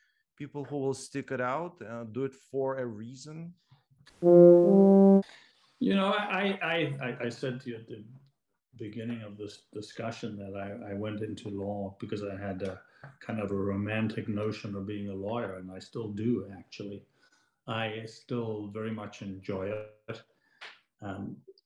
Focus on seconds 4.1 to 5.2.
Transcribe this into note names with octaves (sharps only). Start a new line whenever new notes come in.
F3
G3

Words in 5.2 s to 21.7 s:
You know, I, I, I, said to you at the beginning of this discussion that I, I went into law because I had a kind of a romantic notion of being a lawyer, and I still do actually. I still very much enjoy it. Um,